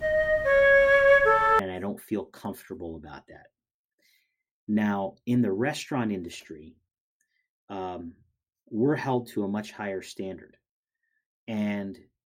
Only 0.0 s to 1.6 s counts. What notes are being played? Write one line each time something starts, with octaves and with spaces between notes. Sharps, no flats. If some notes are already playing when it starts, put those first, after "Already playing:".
Already playing: D#5
C#5
A4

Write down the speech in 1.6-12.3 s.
and I don't feel comfortable about that. Now, in the restaurant industry, um, we're held to a much higher standard. And